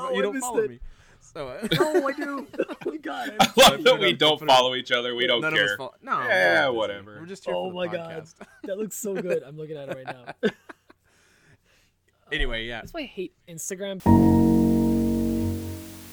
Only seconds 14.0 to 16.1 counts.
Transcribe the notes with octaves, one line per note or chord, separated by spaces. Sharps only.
F#1 A#5